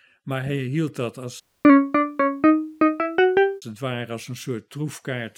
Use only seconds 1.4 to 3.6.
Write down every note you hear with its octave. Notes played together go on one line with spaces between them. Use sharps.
D4
C#4
D4
C#4
D#4
D#4
E4
F#4
G4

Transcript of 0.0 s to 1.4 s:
Maar hij hield dat als